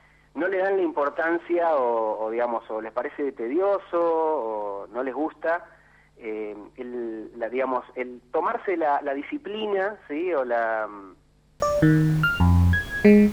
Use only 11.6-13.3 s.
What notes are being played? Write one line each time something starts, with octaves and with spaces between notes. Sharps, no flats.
D5
D#3
F6
F2
G#6
G#3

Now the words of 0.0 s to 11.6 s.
no le dan la importancia o, o, digamos o les parece tedioso o no les gusta eh, el la, digamos el tomarse la, la disciplina sí o la mm,